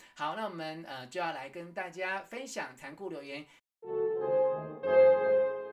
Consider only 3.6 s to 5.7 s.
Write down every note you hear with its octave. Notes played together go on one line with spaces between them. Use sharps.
F#1 F#2 C#3 E3 G#3 F#4 A4
C#2 C3 D#3 G#4 C5
D#2 D#3 A3
F#2 E3 A3 G#4 C5
A1 A2 E3 G#3 G#4 C5